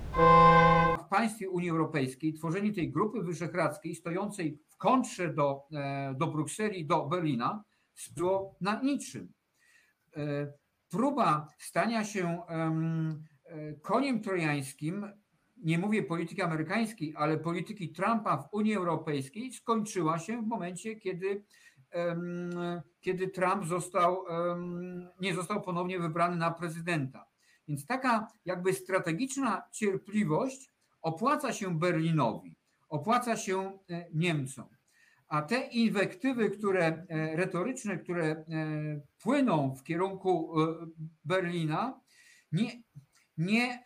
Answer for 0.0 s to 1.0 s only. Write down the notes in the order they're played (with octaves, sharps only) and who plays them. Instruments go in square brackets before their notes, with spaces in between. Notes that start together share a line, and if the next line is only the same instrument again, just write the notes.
[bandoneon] E3 [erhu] C5